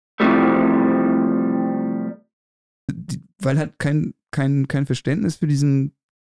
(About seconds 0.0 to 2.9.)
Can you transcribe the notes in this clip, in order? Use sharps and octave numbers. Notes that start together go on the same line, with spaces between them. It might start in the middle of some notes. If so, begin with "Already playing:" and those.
C3 E3 F3 G3 A3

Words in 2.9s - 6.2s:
Weil halt kein, kein, kein Verständnis für diesen